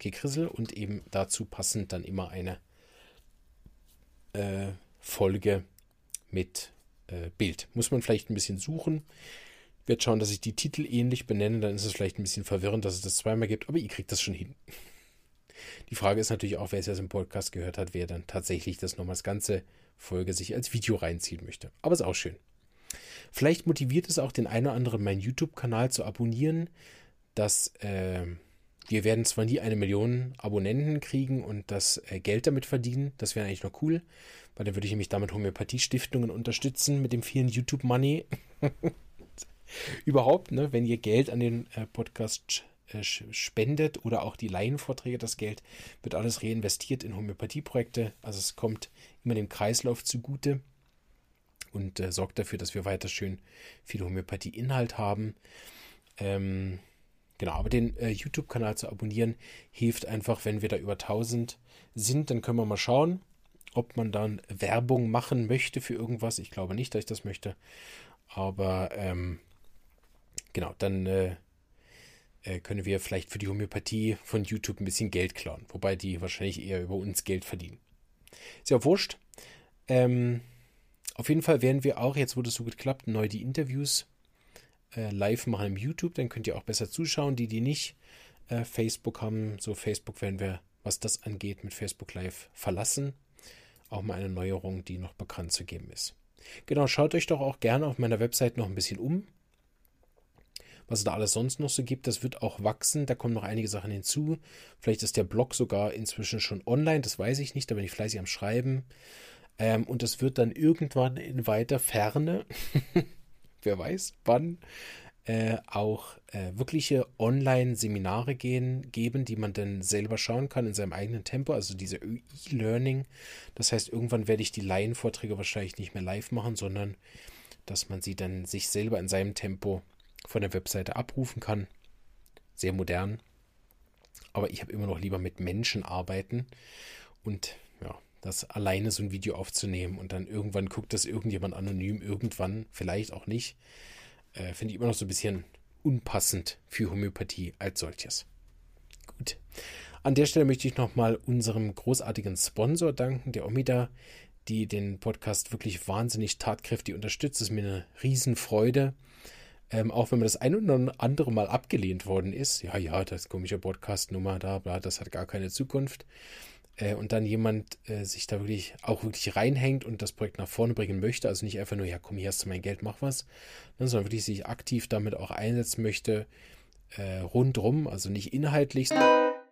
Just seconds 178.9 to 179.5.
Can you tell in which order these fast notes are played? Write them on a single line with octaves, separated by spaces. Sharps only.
D#4 C4 B4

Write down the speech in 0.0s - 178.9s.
Gekrissel und eben dazu passend dann immer eine äh, Folge mit äh, Bild. Muss man vielleicht ein bisschen suchen. Ich werde schauen, dass ich die Titel ähnlich benenne, dann ist es vielleicht ein bisschen verwirrend, dass es das zweimal gibt, aber ihr kriegt das schon hin. Die Frage ist natürlich auch, wer es jetzt im Podcast gehört hat, wer dann tatsächlich das nochmal als ganze Folge sich als Video reinziehen möchte. Aber ist auch schön. Vielleicht motiviert es auch den einen oder anderen, meinen YouTube-Kanal zu abonnieren, dass äh, wir werden zwar nie eine Million Abonnenten kriegen und das äh, Geld damit verdienen, das wäre eigentlich noch cool, weil dann würde ich nämlich damit Homöopathie-Stiftungen unterstützen mit dem vielen YouTube-Money. Überhaupt, ne, wenn ihr Geld an den äh, Podcast äh, spendet oder auch die Laienvorträge, das Geld wird alles reinvestiert in Homöopathieprojekte. Also es kommt immer dem Kreislauf zugute und äh, sorgt dafür, dass wir weiter schön viel Homöopathie-Inhalt haben. Ähm, genau, aber den äh, YouTube-Kanal zu abonnieren hilft einfach, wenn wir da über 1000 sind, dann können wir mal schauen, ob man dann Werbung machen möchte für irgendwas. Ich glaube nicht, dass ich das möchte. Aber ähm, genau, dann äh, äh, können wir vielleicht für die Homöopathie von YouTube ein bisschen Geld klauen. Wobei die wahrscheinlich eher über uns Geld verdienen. Ist ja wurscht. Ähm, auf jeden Fall werden wir auch, jetzt wo das so gut klappt, neu die Interviews äh, live machen im YouTube. Dann könnt ihr auch besser zuschauen. Die, die nicht äh, Facebook haben, so Facebook werden wir, was das angeht, mit Facebook Live verlassen. Auch mal eine Neuerung, die noch bekannt zu geben ist. Genau, schaut euch doch auch gerne auf meiner Website noch ein bisschen um. Was es da alles sonst noch so gibt, das wird auch wachsen. Da kommen noch einige Sachen hinzu. Vielleicht ist der Blog sogar inzwischen schon online, das weiß ich nicht, da bin ich fleißig am Schreiben. Ähm, und es wird dann irgendwann in weiter Ferne, wer weiß wann, äh, auch äh, wirkliche Online-Seminare gehen, geben, die man dann selber schauen kann in seinem eigenen Tempo, also diese E-Learning. Das heißt, irgendwann werde ich die Laienvorträge wahrscheinlich nicht mehr live machen, sondern dass man sie dann sich selber in seinem Tempo von der Webseite abrufen kann. Sehr modern. Aber ich habe immer noch lieber mit Menschen arbeiten und das alleine so ein Video aufzunehmen und dann irgendwann guckt das irgendjemand anonym, irgendwann, vielleicht auch nicht, äh, finde ich immer noch so ein bisschen unpassend für Homöopathie als solches. Gut. An der Stelle möchte ich nochmal unserem großartigen Sponsor danken, der Omida, die den Podcast wirklich wahnsinnig tatkräftig unterstützt. Das ist mir eine Riesenfreude. Ähm, auch wenn man das ein oder andere Mal abgelehnt worden ist. Ja, ja, das komische Podcast-Nummer da, bla, das hat gar keine Zukunft äh, und dann jemand äh, sich da wirklich auch wirklich reinhängt und das Projekt nach vorne bringen möchte, also nicht einfach nur, ja komm, hier hast du mein Geld, mach was, ne, sondern wirklich sich aktiv damit auch einsetzen möchte, äh, rundrum, also nicht inhaltlich,